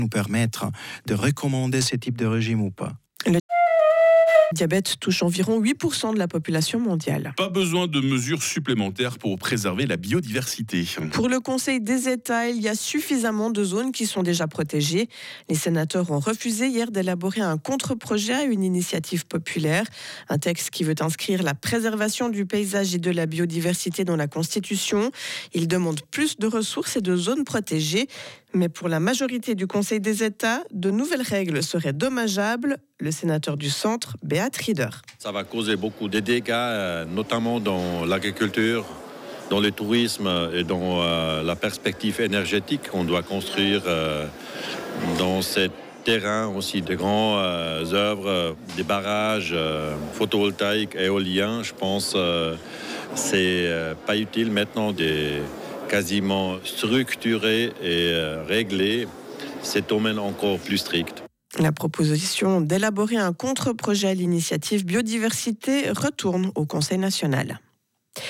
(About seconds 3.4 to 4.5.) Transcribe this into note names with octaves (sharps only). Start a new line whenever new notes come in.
F5
E5
D#5
E5
E5
D#5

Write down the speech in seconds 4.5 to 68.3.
diabète touche environ 8% de la population mondiale. Pas besoin de mesures supplémentaires pour préserver la biodiversité. Pour le Conseil des États, il y a suffisamment de zones qui sont déjà protégées. Les sénateurs ont refusé hier d'élaborer un contre-projet à une initiative populaire, un texte qui veut inscrire la préservation du paysage et de la biodiversité dans la Constitution. Il demande plus de ressources et de zones protégées. Mais pour la majorité du Conseil des États, de nouvelles règles seraient dommageables. Le sénateur du centre, Beat Rieder. Ça va causer beaucoup de dégâts, euh, notamment dans l'agriculture, dans le tourisme et dans euh, la perspective énergétique qu'on doit construire euh, dans ces terrains aussi de grandes œuvres, des barrages photovoltaïques, éoliens. Je pense que c'est pas utile maintenant des quasiment structuré et euh, réglé, cet domaine encore plus strict. La proposition d'élaborer un contre-projet à l'initiative biodiversité retourne au Conseil national.